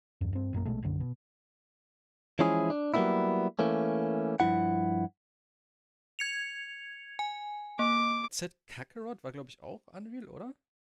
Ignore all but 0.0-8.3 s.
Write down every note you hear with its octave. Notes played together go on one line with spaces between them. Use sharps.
E2 G2
G2 C4
A#1 F#2 D#3 A#3
A#1 B2 G#3 A3
F#1 B1 F#2 D3
B2
E3 F3 G#3 C#4 E4 G#4
D4
F#3 G3 A#3 B3 D#4 E4
E3 A3 A#3 C#4
G2 F3 E4 F#5
G#6 C#7 F7
G#5
A#3 D6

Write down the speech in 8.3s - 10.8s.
Z Kakarot war, glaube ich, auch Unreal, oder?